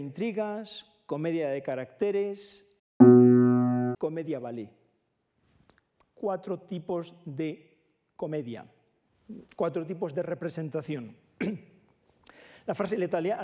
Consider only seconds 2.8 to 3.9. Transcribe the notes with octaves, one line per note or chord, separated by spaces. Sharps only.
B2